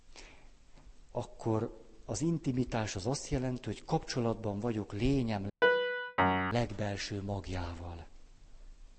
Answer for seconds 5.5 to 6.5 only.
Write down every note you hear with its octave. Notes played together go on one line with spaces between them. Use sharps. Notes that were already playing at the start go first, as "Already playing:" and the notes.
B4
F#2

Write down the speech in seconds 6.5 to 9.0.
legbelső magjával.